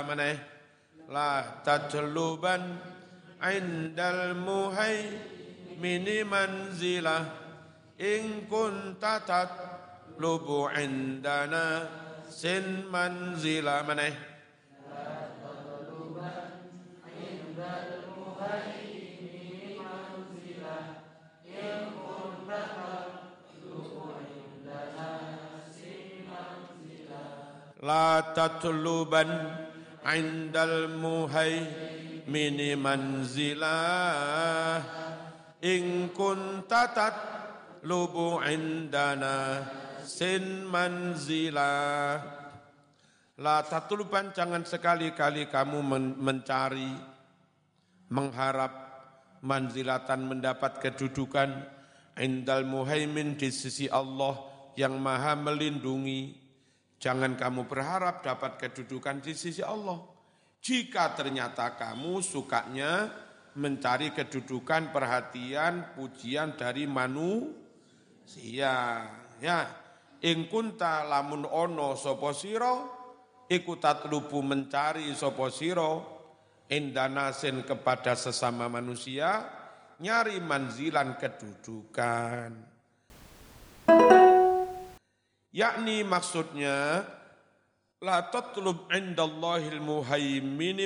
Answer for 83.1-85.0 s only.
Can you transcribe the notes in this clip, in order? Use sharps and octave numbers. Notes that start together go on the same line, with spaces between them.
E4
B4
F#4